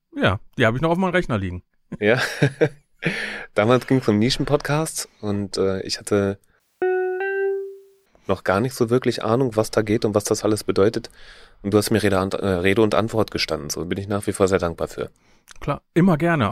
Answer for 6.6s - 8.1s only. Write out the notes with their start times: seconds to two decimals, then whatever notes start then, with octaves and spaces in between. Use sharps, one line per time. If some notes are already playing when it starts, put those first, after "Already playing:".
6.82 F#4
7.20 G4